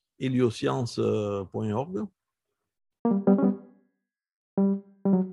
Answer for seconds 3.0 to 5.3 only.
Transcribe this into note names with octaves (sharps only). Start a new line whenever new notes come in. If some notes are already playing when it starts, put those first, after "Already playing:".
A#3
G3
G3 B3
C#4
G3 B3
G3
G3
F#3